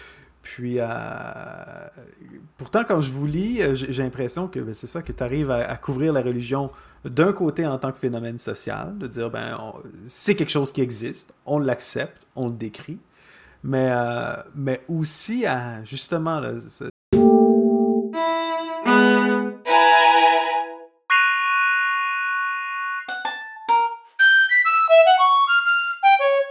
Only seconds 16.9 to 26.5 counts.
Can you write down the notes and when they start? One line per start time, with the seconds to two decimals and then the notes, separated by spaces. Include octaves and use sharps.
17.13 A3 A#3 G4
18.14 E4
18.83 G#3 B3
19.67 E4 B4 G#5 A#5
21.10 C#6 F#6 A#6 C7 D#7 F7
23.08 F#5
23.25 A5
23.69 A#4
24.19 G6
24.50 B6
24.65 E6
24.89 E5
25.06 F#5
25.19 C#6
25.48 F6
25.66 F6
26.03 G5
26.19 C#5